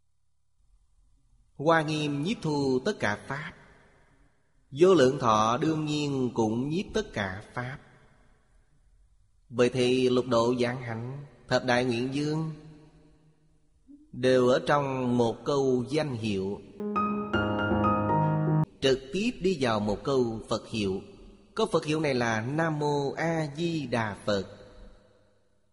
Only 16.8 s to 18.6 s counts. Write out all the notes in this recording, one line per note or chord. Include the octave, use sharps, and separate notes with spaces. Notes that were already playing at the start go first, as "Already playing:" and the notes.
Already playing: G#3
G#3 D#6
G#2 F6
F6
G#2
D#6
D#3 A#5
D#3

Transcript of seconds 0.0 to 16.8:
Hoa Nghiêm nhiếp thu tất cả Pháp. Vô lượng thọ đương nhiên cũng nhiếp tất cả Pháp. Vậy thì lục độ giảng hạnh, Thập đại nguyện dương Đều ở trong một câu danh hiệu,